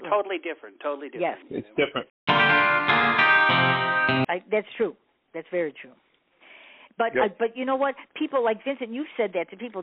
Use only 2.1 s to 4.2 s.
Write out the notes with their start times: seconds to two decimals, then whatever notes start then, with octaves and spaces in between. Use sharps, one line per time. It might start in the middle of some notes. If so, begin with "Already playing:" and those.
2.29 D3 G3 A#3 F4
2.40 G4
2.49 D4 F4
2.88 D3 G3 A#3 F4 G#4
3.18 D#4 G4
3.49 C3 F3 C4
4.09 C3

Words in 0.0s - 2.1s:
it's totally different, totally Yes. different. It's different.